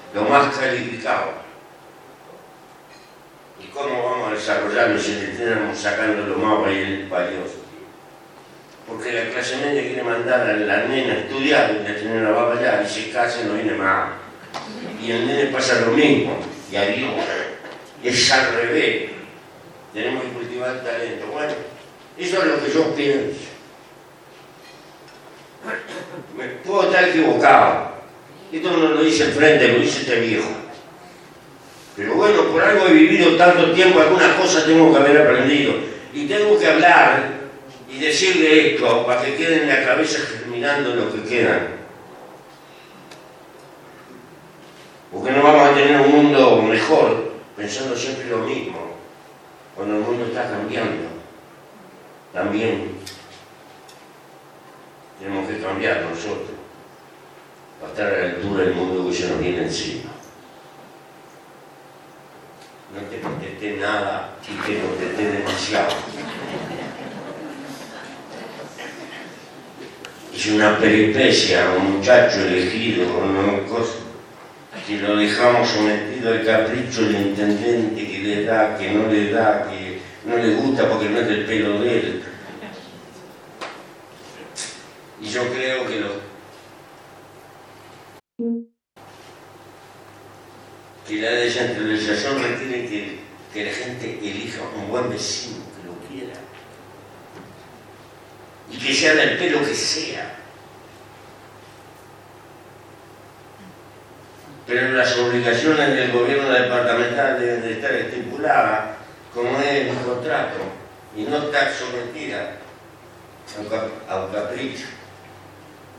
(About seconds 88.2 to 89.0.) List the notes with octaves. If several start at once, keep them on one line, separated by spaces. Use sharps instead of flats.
A#3